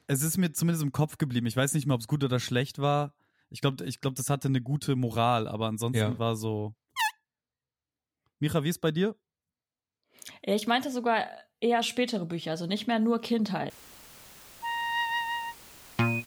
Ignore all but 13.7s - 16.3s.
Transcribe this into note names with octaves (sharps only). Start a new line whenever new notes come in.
A#5
A#2 D#7